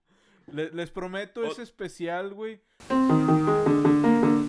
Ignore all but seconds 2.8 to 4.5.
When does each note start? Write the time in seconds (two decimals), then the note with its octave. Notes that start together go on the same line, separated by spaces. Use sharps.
2.90 C4
3.09 D#3
3.28 D#3
3.47 G#3
3.66 D3
3.85 D3
4.04 A#3
4.23 D3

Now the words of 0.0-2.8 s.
Le- les prometo O- ese especial, güey,